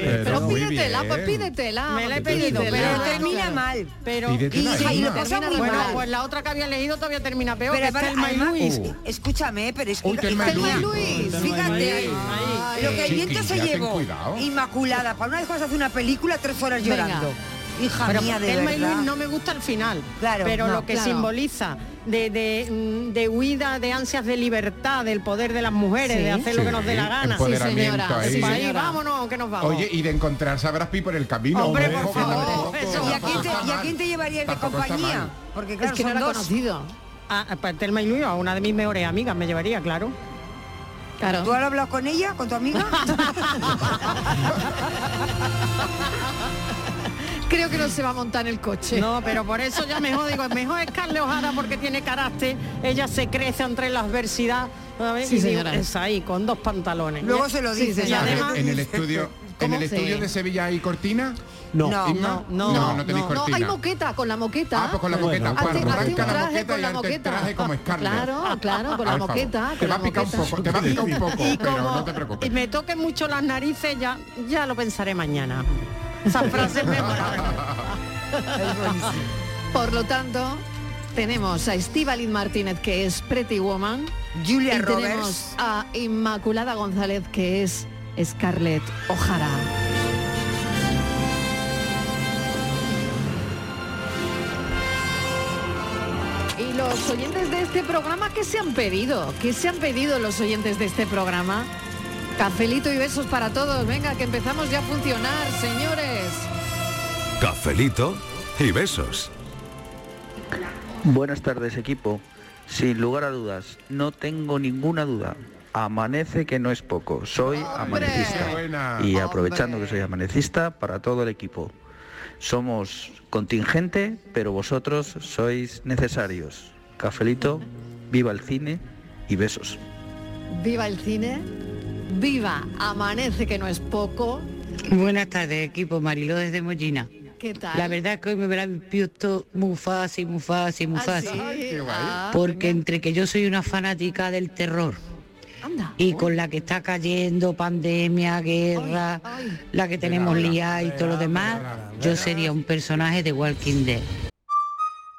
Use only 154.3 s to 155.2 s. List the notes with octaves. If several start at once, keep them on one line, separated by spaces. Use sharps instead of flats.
D6
D#6